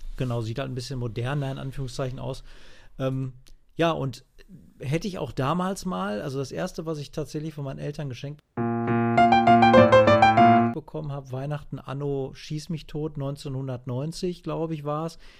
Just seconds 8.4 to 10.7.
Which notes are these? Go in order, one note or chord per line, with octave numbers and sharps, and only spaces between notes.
A#2
A#2
A#2 F5
G5
A#2 F5
G5
C5
A2 D5
C5
A2 D5
G5
A#2 F5